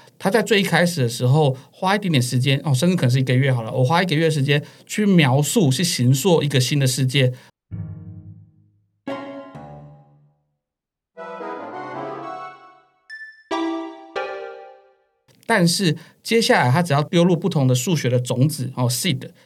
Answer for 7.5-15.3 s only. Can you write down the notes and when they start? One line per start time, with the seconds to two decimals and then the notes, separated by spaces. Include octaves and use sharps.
7.71 F#1 G#2 D#3 F3
9.08 C#4 C#5 E5 F#5 A#5 C6
9.55 D2
11.17 F3 G3 B4 E5
11.40 B3 D#4 E4 G#4 A#4 B4
11.58 A2 G#3 C4 D4 F4
11.72 G#2 C3 D4 F#4 F#5 C6
11.93 C#3 F3 A3 B3 E4 G4
12.22 F#5 C#6 E6
13.10 A6
13.51 E4 G4 E5 G5 A#5 D6
14.16 G4 A#4 C5 D5 G5 G#5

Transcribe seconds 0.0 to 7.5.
他在最一开始的时候花一点点时间哦，甚至可能是一个月好了。我花一个月时间去描述、去形塑一个新的世界，